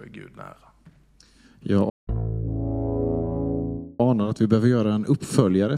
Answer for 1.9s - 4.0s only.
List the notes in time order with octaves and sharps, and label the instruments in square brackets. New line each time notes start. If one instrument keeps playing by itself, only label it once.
[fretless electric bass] A1
[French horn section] E2 C#4